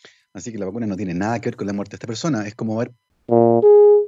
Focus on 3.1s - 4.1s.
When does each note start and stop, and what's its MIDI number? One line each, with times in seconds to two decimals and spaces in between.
3.30 3.58 46
3.63 4.00 68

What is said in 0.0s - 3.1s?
Así que la vacuna no tiene nada que ver con la muerte de esta persona. Es como haber